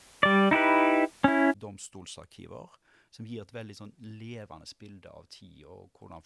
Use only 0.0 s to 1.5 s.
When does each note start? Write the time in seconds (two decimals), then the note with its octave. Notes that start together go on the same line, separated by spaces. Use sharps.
0.23 G3 D5
0.51 D#4 E4 G4 B4
1.24 C#4 E4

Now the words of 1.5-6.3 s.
domstolsarkiver, som gir et veldig sånn levende bilde av tid og hvordan